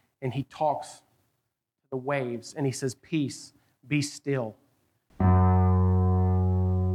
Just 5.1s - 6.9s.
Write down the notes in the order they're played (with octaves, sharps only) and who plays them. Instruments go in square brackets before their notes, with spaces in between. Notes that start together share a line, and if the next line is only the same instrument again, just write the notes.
[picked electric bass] F#2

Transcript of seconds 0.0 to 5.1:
and he talks to the waves and he says, Peace, be still.